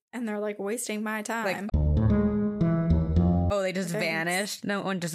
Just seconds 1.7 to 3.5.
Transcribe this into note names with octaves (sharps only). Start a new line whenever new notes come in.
D2
A2
G#3
E3
D#2
F2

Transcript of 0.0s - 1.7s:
And they're like wasting my time. Like,